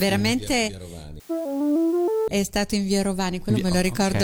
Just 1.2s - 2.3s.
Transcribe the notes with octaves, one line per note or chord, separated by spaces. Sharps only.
E4
C#4
D4
E4
F4
A4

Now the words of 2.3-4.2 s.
è stato in via Rovani, quello Via- me lo oh, ricordo ok.